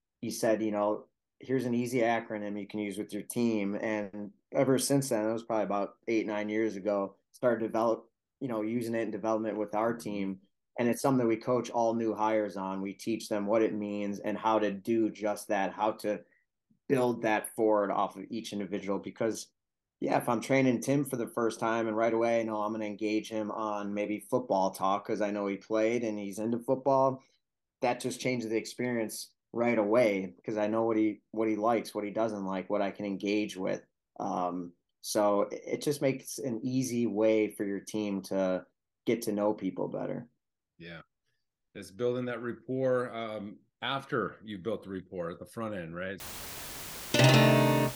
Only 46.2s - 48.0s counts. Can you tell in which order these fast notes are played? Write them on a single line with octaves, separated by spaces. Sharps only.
D4 C3 D#4 D#3 A3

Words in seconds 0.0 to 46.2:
he said you know here's an easy acronym you can use with your team. And ever since then it was probably about eight nine years ago started develop you know, using it in development with our team. And it's something that we coach all new hires on. We teach them what it means and how to do just that, how to build that Ford off of each individual. Because, yeah, if I'm training Tim for the first time and right away I know I'm going to engage him on maybe football talk because I know he played and he's into football, that just changes the experience right away because I know what he what he likes, what he doesn't like, what I can engage with. Um, so it just makes an easy way for your team to get to know people better. Yeah. It's building that rapport um, after you built the rapport at the front end, right?